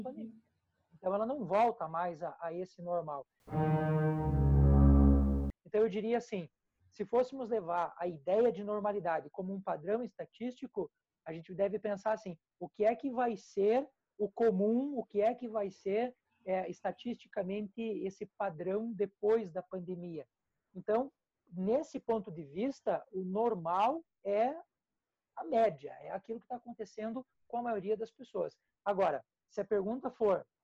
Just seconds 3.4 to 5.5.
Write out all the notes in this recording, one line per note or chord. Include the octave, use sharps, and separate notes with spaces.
D#3
C#2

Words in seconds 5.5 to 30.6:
Então, eu diria assim, se fôssemos levar a ideia de normalidade como um padrão estatístico, a gente deve pensar assim: o que é que vai ser o comum, o que é que vai ser é, estatisticamente esse padrão depois da pandemia? Então, nesse ponto de vista, o normal é a média, é aquilo que está acontecendo com a maioria das pessoas. Agora, se a pergunta for,